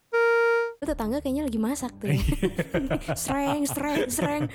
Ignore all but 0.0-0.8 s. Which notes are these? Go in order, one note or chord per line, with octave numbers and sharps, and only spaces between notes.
A#4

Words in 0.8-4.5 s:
tetangga kayaknya lagi masak tuh. ya. Iya. sreng, sreng, sreng.